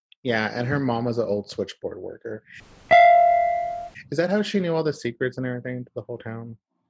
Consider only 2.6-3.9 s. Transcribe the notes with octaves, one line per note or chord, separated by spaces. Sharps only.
E5 F5